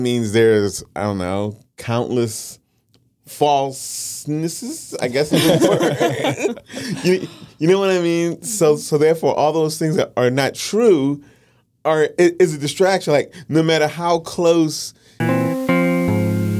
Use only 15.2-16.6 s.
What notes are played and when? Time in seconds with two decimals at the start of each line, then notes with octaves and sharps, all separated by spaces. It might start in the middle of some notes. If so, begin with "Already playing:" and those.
Already playing: A#2 E3
15.29 C4
15.69 F3 C4
16.08 G#2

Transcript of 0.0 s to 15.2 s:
means there's, I don't know, countless falsenesses, I guess is the word. you, you know what I mean? So mm-hmm. so therefore all those things that are not true are is a distraction. Like no matter how close